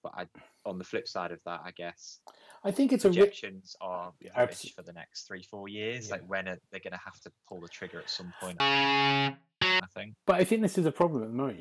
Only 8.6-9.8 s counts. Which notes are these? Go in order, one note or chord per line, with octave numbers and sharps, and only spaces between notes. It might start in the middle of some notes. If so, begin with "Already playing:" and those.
Already playing: C#3
F#3